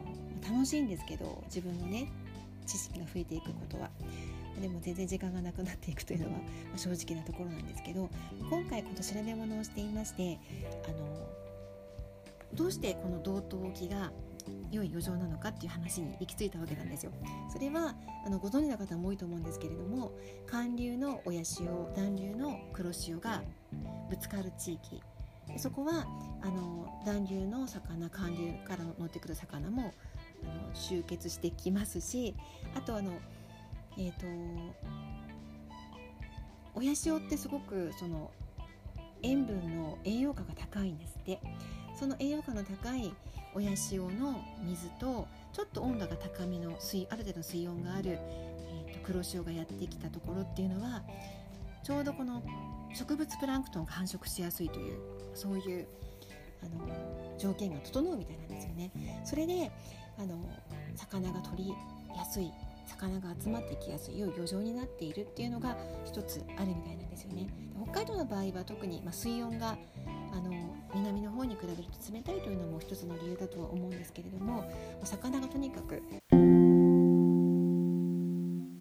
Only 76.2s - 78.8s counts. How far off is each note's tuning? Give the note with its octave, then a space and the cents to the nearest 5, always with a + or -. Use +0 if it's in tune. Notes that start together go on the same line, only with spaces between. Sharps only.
F3 +0 C4 +0